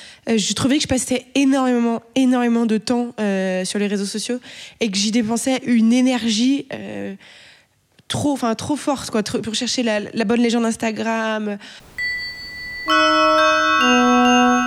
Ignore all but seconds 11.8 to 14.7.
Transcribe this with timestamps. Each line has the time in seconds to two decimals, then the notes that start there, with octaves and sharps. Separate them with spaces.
11.98 B6
12.88 D#4 C#6 E6 F#6
13.38 C#6 G6
13.81 B3 F7
14.25 F7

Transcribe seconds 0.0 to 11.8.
je trouvais que je passais énormément, énormément de temps sur les réseaux sociaux et que j'y dépensais une énergie trop, enfin trop forte quoi, pour chercher la, bonne légende Instagram.